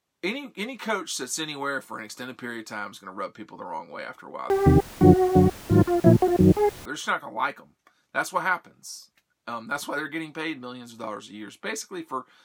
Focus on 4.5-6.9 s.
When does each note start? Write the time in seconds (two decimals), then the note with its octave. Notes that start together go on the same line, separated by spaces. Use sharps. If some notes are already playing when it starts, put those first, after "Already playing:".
Already playing: G4
4.66 E2 C3 D#3
5.01 F#2 D3 F3 F#4
5.35 F#2 D3 F#3
5.69 G#2 D#3 F#3 F4
5.87 F4
6.04 A#2 F3 E4
6.22 F#4
6.28 F4
6.39 F#2 D#3 F#3
6.57 G#4